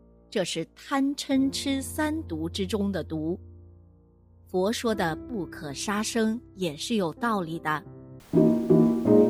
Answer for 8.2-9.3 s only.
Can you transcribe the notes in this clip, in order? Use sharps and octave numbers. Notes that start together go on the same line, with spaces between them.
E3 A#3 D#4 F#4
E3 A#3 D#4 F#4
A#2 G#3 D#4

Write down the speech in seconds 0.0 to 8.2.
这是贪嗔痴三毒之中的毒。佛说的不可杀生也是有道理的，